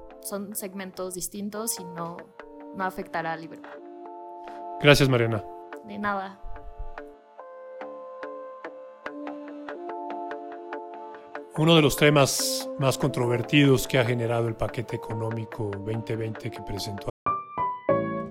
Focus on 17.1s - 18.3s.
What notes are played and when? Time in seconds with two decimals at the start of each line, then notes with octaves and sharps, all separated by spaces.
17.26 D6
17.58 B5
17.89 A1 A2 G3 C#5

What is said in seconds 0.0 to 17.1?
son segmentos distintos y no, no afectará a Liverpool. Gracias, Mariana. De nada. Uno de los temas más controvertidos que ha generado el paquete económico 2020 que presentó